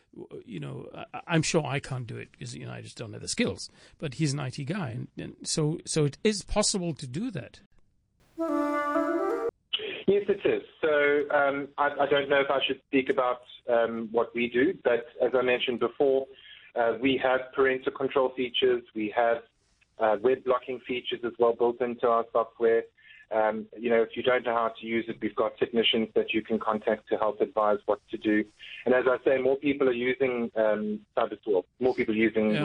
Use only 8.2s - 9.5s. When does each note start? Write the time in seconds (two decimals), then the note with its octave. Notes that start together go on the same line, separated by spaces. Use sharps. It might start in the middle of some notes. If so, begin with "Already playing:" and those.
8.38 E4
8.49 D4
8.95 E4
9.07 F4
9.19 G4
9.30 A#4